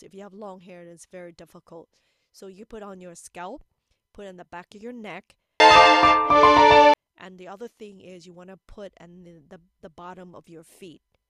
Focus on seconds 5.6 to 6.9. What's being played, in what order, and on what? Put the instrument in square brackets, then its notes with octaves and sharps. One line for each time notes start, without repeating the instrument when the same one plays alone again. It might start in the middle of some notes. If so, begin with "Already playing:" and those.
Already playing: [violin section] D#4 A4 C5 F5 A5
[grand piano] D#6
D6
D6
[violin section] D4 A4 D5 [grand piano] D6
[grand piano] C6
A#5
A5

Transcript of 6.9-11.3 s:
And the other thing is you want to put in the, the, the bottom of your feet.